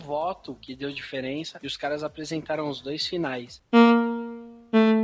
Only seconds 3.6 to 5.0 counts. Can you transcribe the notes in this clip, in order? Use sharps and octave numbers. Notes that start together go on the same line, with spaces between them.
A#3
A3